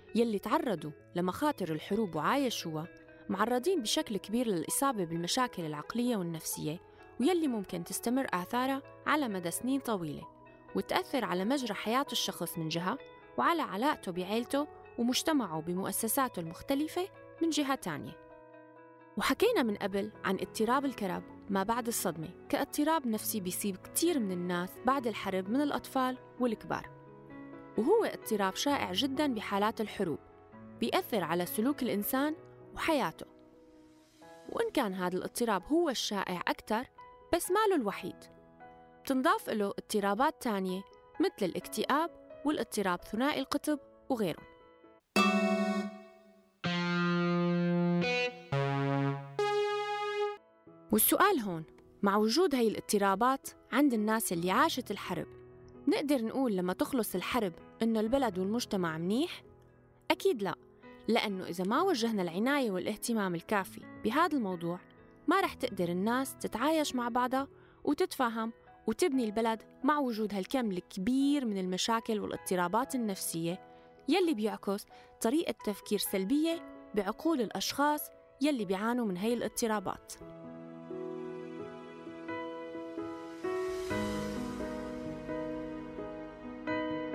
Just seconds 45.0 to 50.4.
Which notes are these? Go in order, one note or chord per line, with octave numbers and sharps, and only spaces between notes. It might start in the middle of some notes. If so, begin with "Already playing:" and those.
G3 G#3 F#4 E5 D6
F3
B3
C#3
G#4